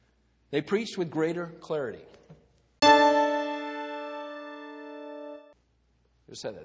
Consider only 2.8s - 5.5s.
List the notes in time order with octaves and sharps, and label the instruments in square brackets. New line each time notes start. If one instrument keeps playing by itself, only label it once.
[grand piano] D4 D#4 A4 [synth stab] A5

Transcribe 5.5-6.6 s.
Just said that.